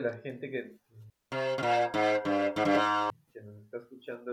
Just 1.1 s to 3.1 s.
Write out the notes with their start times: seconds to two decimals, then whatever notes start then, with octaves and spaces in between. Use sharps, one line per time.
1.32 C3
1.58 C3
1.63 A#2
1.94 G#2
2.25 G2
2.56 G#2
2.65 G2
2.75 G#2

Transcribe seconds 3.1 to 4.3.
nos está escuchando,